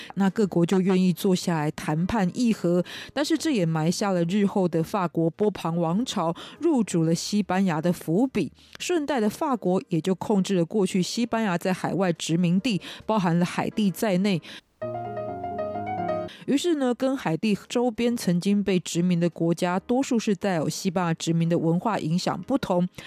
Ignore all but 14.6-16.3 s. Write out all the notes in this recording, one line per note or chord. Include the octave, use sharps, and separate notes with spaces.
A#2 D#5
F5
G#3 F5
D#5
F#2 F5
F5
G#3
D#5
G#2 F5
F#5
F3 F5
D#5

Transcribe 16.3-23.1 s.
于是呢，跟海地周边曾经被殖民的国家，多数是带有西班牙殖民的文化影响不同。